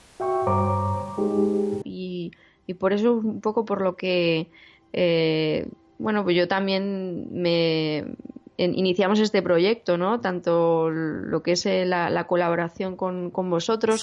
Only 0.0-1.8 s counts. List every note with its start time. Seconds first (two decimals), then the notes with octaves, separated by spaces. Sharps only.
0.20 F#4 E5 G5 C#6
0.47 G2 G3 C5 C#5 A#5 D6
1.18 G#3 D#4 G4 G#4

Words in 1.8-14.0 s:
y, y por eso un poco por lo que, eh, bueno, pues yo también me, iniciamos este proyecto, ¿no? Tanto lo que es eh, la, colaboración con, vosotros